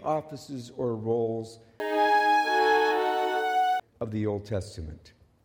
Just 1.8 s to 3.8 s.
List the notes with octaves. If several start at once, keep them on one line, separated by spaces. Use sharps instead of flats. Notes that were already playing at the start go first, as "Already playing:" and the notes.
Already playing: D#4 G#4
G#5
D#4 F#4 A4
F#5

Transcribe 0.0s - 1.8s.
offices or roles